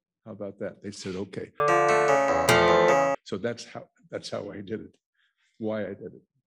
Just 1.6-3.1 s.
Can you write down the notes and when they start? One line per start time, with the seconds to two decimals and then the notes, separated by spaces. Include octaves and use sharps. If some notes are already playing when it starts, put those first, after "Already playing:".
Already playing: D3
1.68 F3
1.89 A3
2.08 C#3
2.28 E2
2.48 E2 F3 A3
2.68 E2
2.89 C#3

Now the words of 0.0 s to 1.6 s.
How about that? They said, okay.